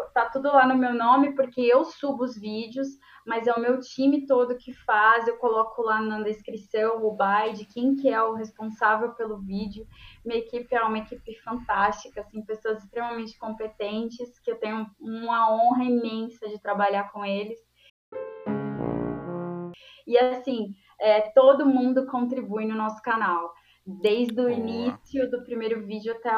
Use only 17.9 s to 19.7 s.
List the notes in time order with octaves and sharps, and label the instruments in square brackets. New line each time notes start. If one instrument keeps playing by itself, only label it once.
[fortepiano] A4 C5
C#3 G#3
[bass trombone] A#1
F3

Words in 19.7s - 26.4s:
E assim, é, todo mundo contribui no nosso canal. Desde o início do primeiro vídeo até